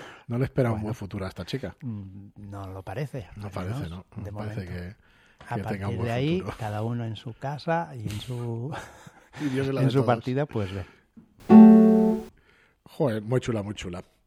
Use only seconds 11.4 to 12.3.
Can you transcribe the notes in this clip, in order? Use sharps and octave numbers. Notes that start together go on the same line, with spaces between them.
F#3 A3 F#4 G4 A4